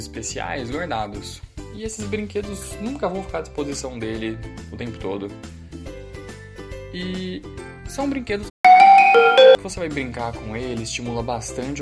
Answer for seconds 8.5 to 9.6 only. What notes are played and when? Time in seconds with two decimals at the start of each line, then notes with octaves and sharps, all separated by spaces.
8.65 F#5
8.80 G5
8.98 D#7
9.14 A#4
9.38 C5